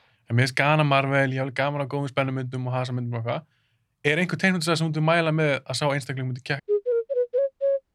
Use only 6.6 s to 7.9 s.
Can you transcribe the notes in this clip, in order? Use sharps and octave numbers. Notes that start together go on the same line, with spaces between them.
G#4
B4
A#4
C#5
B4
B4
C#5
C#5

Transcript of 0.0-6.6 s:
en mér finnst gana Marvel, ég hef gaman að góðum spennumyndum og hasa myndum og eitthvað, er einhver tegnmyndisögur sem þú mæla með að sá einstakling myndi